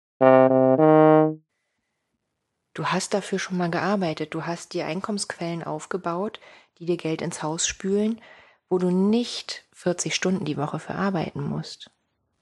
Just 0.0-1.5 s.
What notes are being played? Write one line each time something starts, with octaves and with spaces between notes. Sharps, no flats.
C3
C3
D#3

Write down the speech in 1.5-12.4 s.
Du hast dafür schon mal gearbeitet, du hast dir Einkommensquellen aufgebaut, die dir Geld ins Haus spülen, wo du nicht 40 Stunden die Woche für arbeiten musst,